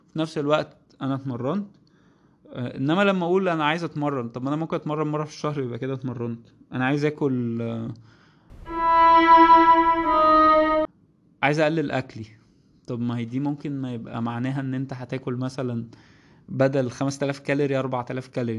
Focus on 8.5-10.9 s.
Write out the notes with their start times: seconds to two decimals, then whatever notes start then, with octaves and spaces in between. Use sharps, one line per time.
8.71 E4
10.06 D#4